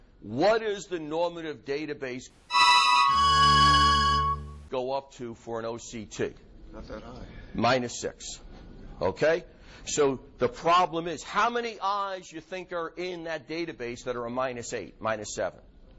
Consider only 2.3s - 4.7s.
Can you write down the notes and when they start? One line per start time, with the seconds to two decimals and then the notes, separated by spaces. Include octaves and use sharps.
2.54 B5 C#6 D#6 E6
3.09 D2 F#6 G#6